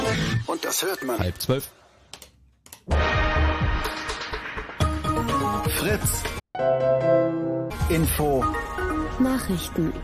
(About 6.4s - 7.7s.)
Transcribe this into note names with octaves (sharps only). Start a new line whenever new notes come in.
F#5
C3 C5 E5
C3 C5 E5
E3 C5 E5
E3
C3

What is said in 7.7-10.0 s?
Info. Nachrichten.